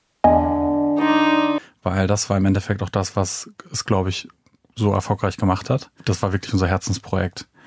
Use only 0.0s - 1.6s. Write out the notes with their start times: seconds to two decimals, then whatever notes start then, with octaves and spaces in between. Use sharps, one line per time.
0.24 E2 D3 D#5 G#5
0.98 D#4 D5 C6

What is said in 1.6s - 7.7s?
weil das war im Endeffekt auch das, was es, glaube ich, so erfolgreich gemacht hat. Das war wirklich unser Herzensprojekt.